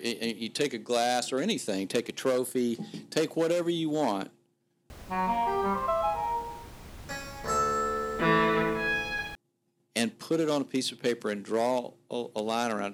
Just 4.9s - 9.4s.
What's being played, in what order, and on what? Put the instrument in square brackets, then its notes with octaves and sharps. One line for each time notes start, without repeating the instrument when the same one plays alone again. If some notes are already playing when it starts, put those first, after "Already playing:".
[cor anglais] F#3
A#3
G4
G3
C5
E5
G#5
A#4
[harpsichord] C#4
D2 A4
[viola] E3 A3
G#5